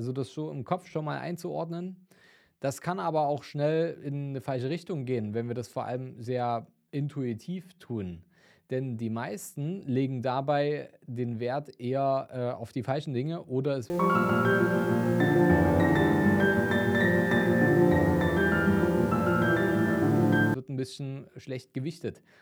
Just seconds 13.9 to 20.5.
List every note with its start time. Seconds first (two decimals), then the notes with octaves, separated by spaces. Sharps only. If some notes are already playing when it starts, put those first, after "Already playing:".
Already playing: F3
13.99 G3 C#6
14.10 F6
14.14 A#2 E6
14.29 A#2 F6
14.45 G3 G6
14.60 F3
14.74 A#2
14.89 A#2
15.05 F3
15.20 D3 A6
15.35 F3
15.49 E2
15.65 E2
15.80 D3 A#6
15.95 G3 A6
16.10 G2
16.26 G2
16.40 G3 G6
16.56 A#2
16.70 A#2 A6
16.86 G3
16.95 A6
17.00 F3 A#6
17.16 A#2
17.31 A#2 A6
17.46 F3
17.61 D3
17.75 F3
17.91 E2 A#6
18.06 E2
18.21 E3 A6
18.36 G3 G6
18.52 G2 F6
18.66 G2
18.81 F3
18.97 A#2
19.11 A#2 E6
19.26 F3 F6
19.42 E3 G6
19.56 G3 A6
19.72 A2
19.87 A2
20.02 D3
20.17 F3
20.32 G6